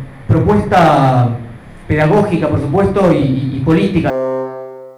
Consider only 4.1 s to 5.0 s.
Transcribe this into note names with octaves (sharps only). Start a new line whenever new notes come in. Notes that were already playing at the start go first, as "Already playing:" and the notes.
Already playing: C3